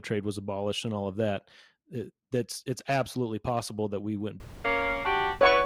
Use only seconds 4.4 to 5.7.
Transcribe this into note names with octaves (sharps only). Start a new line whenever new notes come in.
A#3 C#4
D4 F#4 G4
G3 E4 B4 C#5 F#5 C#6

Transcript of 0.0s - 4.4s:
trade was abolished and all of that. It, that's it's absolutely possible that we went